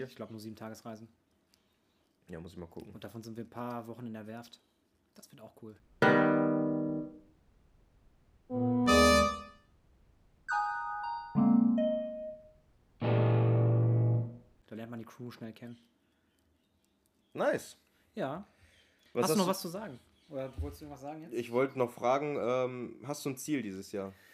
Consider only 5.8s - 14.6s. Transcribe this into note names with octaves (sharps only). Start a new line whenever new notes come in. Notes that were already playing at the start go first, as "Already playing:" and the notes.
D#3 G3 B3
A#2 B3
D#2 G#3 A#3 D5 D#6
G#5 A#5 D#6 F#6 G6
A#5
D3 G#3 A#3 C4
D#5
A#2 E3 G#3 G4 A4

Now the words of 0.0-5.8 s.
ich glaube nur sieben Tagesreisen. Ja, muss ich mal gucken. Und davon sind wir ein paar Wochen in der Werft. Das wird auch cool.